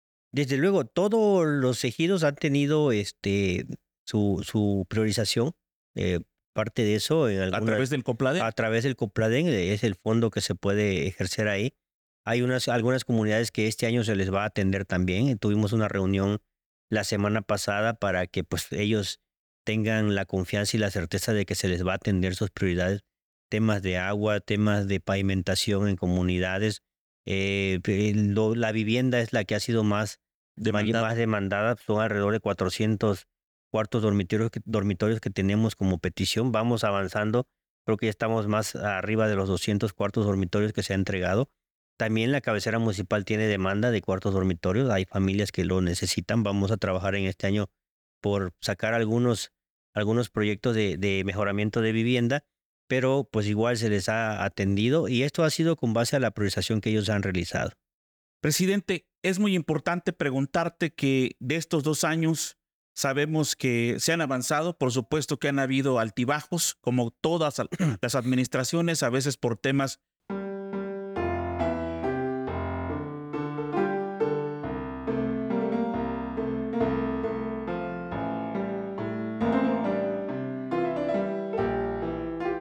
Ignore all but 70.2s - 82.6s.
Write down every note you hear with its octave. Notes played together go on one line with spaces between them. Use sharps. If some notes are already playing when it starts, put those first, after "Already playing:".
G3
G3
F1 F4
E2 E4
C3 G4
F1
D3
D3 A4
A4
F4
G3 G4
D3 A4
C2
C3 A3
G3 A#3
A3
A#3
C2
C3 A3
A#3
C2 A3
C2 A3
F3
A1
G3
A2
A1 A#3
C4
A#3
G3 D4
C3
E3 F4
E4
D4
E4
G3
A4
A#1 G4
E3
F4
G4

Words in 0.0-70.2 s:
Desde luego, todos los ejidos han tenido este, su, su priorización. Eh, parte de eso. En alguna, a través del Copladen. A través del Copladen, es el fondo que se puede ejercer ahí. Hay unas, algunas comunidades que este año se les va a atender también. Tuvimos una reunión la semana pasada para que pues ellos tengan la confianza y la certeza de que se les va a atender sus prioridades, temas de agua, temas de pavimentación en comunidades. Eh, lo, la vivienda es la que ha sido más demandada. más demandada, son alrededor de 400 cuartos dormitorios que, dormitorios que tenemos como petición. Vamos avanzando, creo que ya estamos más arriba de los 200 cuartos dormitorios que se ha entregado. También la cabecera municipal tiene demanda de cuartos dormitorios. Hay familias que lo necesitan. Vamos a trabajar en este año por sacar algunos, algunos proyectos de, mejoramiento de vivienda, pero pues igual se les ha atendido y esto ha sido con base a la priorización que ellos han realizado. Presidente, es muy importante preguntarte que de estos dos años sabemos que se han avanzado, por supuesto que han habido altibajos, como todas las administraciones, a veces por temas